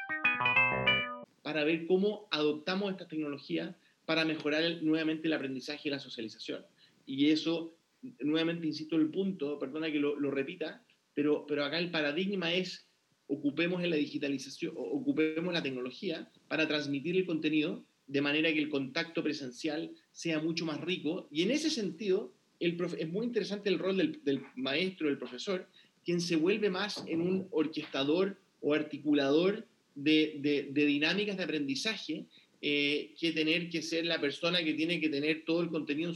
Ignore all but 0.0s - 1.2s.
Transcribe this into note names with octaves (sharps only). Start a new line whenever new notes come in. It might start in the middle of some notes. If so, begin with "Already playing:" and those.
Already playing: G5
D#4
B3 G#5
B2
B4
B2 C5
C2
B3 D5